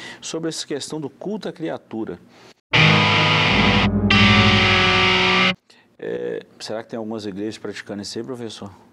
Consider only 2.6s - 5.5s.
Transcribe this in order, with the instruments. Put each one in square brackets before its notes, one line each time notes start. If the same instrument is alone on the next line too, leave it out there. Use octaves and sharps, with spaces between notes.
[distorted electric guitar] F2 B2 [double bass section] G#2 D#3
[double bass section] A1 G2 G#3
[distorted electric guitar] F#3 G4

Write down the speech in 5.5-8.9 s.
É, será que tem algumas igrejas praticando isso aí, professor?